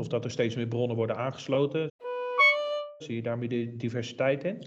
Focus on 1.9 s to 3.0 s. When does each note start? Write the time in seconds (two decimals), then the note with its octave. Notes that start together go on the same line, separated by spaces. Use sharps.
2.02 B4
2.39 D5 C#6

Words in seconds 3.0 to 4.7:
Zie je daarmee de diversiteit in?